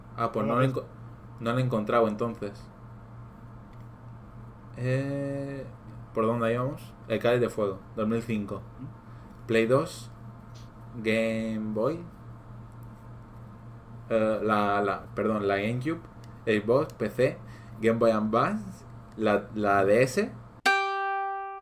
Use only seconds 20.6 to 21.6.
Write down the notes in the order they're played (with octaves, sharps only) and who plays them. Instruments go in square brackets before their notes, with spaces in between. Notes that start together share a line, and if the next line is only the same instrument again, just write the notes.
[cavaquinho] G4 G5